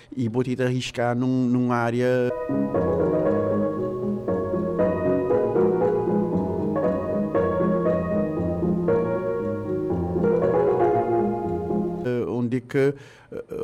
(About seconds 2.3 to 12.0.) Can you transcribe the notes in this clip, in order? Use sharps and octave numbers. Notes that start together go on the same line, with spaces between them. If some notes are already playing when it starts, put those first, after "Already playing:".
Already playing: B4 D#5
C#3 G#3
F2 A#4 C#5
G#4 B4
D#3 F#3 A#4 C#5
B4 D#5
G#2 A#4 C#5
D#3 G#3
B2
G#3
F#2 A#4 C#5
F3 G#3
F#2 B4 D#5
C#3 F#3
A#2 G#4 B4
F3 G#3 F#4 A#4
A#2 G#4 B4
F3 G#3
F#2
D#3 G#3
C#5
F#2 B4 D#5
D#3 G#3
F2 A#4 C#5
F3 G#3
F2 B4 D#5
D#3 G#3
F2
F3 G#3
A#2 A#4 C#5
F#3
G#2
D#3 F#3
F2
F3 G#3
A#4
B4
B2 A#4 C#5
G#4 B4
F#3 F#4 A#4
F4 G#4
A#2
G#3
F2
F3 G#3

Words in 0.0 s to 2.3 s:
e vou ter de arriscar num, numa área